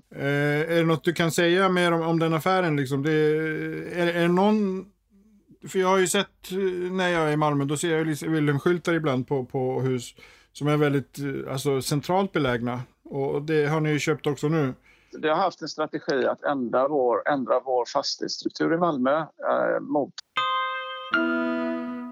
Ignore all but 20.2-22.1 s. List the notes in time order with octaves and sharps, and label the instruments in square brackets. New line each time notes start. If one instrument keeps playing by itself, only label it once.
[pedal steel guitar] C5 [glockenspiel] D#6
[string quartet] B3 [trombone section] E4 [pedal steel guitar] F6